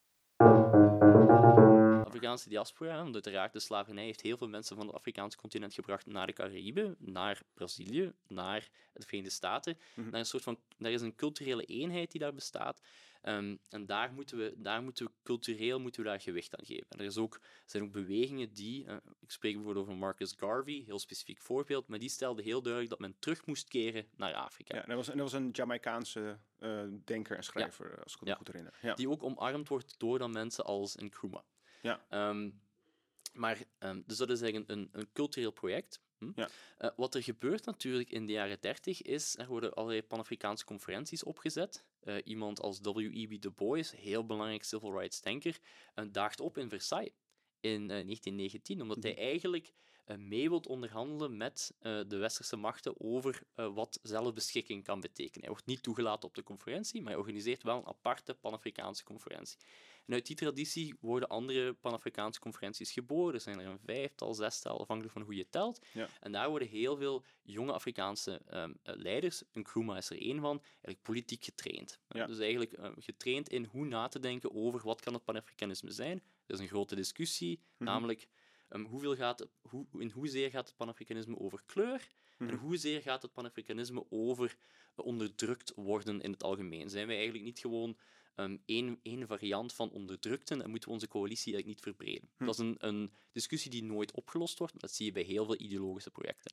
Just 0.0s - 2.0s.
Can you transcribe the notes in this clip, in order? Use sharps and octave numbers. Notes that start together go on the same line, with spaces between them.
A#2
A2
G#2
G#2
A2
A#2
A#2
A2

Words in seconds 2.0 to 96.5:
Afrikaanse diaspora, omdat uiteraard de slavernij heeft heel veel mensen van het Afrikaanse continent gebracht naar de Caraïben, naar Brazilië, naar de Verenigde Staten. Mm naar een soort van, daar is een culturele eenheid die daar bestaat. Um, en daar moeten, we, daar moeten we cultureel moeten we daar gewicht aan geven. En er is ook, zijn ook bewegingen die, uh, ik spreek bijvoorbeeld over Marcus Garvey, heel specifiek voorbeeld, maar die stelde heel duidelijk dat men terug moest keren naar Afrika. Ja, dat was, dat was een Jamaicaanse uh, denker en schrijver, als ik me goed herinner. Ja. Die ook omarmd wordt door dan mensen als Nkrumah. Ja. Um, maar, um, dus dat is eigenlijk een, een cultureel project. Hm? Ja. Uh, wat er gebeurt natuurlijk in de jaren 30 is, er worden allerlei Pan-Afrikaanse conferenties opgezet. Uh, iemand als W.E.B. Du Bois, heel belangrijk civil rights denker, daagt op in Versailles in 1919, omdat hij mhm. eigenlijk uh, mee wilt onderhandelen met uh, de westerse machten over uh, wat zelfbeschikking kan betekenen. Hij wordt niet toegelaten op de conferentie, maar hij organiseert wel een aparte Pan-Afrikaanse conferentie. En uit die traditie worden andere Pan-Afrikaanse conferenties geboren. Er zijn er een vijftal, zestal, afhankelijk van hoe je telt. Ja. En daar worden heel veel jonge Afrikaanse um, leiders, Nkrumah is er één van, eigenlijk politiek getraind. Ja. Dus eigenlijk getraind in hoe na te denken over wat kan het Pan-Afrikanisme zijn. Er is een grote discussie, mhm. namelijk Um, hoeveel gaat hoe, in hoezeer gaat het Panafricanisme over kleur en mhm. hoezeer gaat het Panafricanisme over onderdrukt worden in het algemeen? Zijn wij eigenlijk niet gewoon um, één, één variant van onderdrukten en moeten we onze coalitie eigenlijk niet verbreden? Hm. Dat is een, een discussie die nooit opgelost wordt, maar dat zie je bij heel veel ideologische projecten.